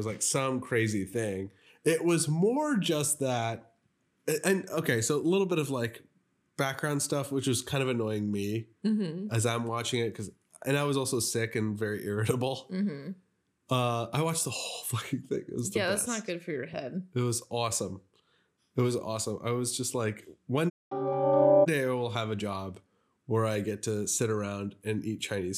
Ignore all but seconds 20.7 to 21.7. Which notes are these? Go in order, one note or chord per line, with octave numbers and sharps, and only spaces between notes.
C#3 G4
C#4
C#3
D4
C#3 D4
E4